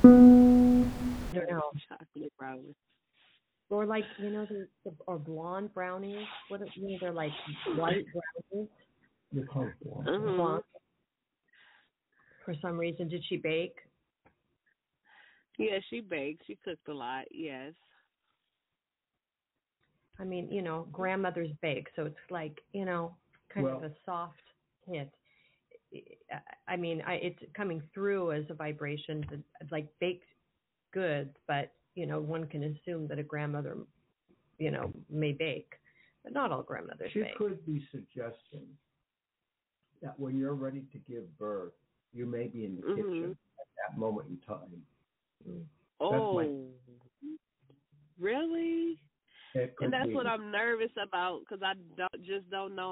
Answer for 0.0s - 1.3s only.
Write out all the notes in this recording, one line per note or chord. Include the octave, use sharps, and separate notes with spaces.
B3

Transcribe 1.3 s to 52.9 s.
don't know. Chocolate brownie. Or like you know the, the or blonde brownies. What are- you know they're like white brownies. You're comfortable. Mhm. For some reason, did she bake? Yeah, she baked. She cooked a lot. Yes. I mean, you know, grandmothers bake, so it's like, you know, kind of a soft hit. I mean, I, it's coming through as a vibration, but like baked goods, but you know, one can assume that a grandmother, you know, may bake, but not all grandmothers She bake. could be suggesting that when you're ready to give birth, you may be in the Mhm. kitchen at that moment in time. Mm. Oh. Really? And that's be. what I'm nervous about because I don't, just don't know